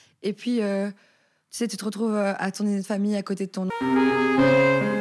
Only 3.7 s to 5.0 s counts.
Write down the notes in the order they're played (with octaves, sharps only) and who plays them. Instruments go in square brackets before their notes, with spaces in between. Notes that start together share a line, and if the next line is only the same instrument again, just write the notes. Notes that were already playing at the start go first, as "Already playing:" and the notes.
Already playing: [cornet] A#4
[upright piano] C3
[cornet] G#4
[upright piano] C3
[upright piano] C#3 [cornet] C5
[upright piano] G#3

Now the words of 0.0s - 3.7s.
Et puis, euh, tu sais, tu te retrouves euh, à ton dîner de famille à côté de ton